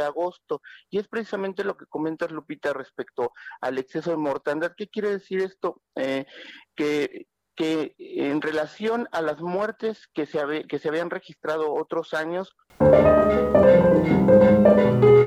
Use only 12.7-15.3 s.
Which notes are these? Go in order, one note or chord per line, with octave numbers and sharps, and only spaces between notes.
D2 C5
D5
D2
D#5
G#3 D#5
B3
C2 D5
C5
F3 B4
C5
D#3 B4
C2
G#2 C5
C5
G#2
B3 D5
B4
B2
G#4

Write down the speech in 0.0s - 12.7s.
agosto. Y es precisamente lo que comentas, Lupita, respecto al exceso de mortandad. ¿Qué quiere decir esto? Eh, que que en relación a las muertes que se, que se habían registrado otros años,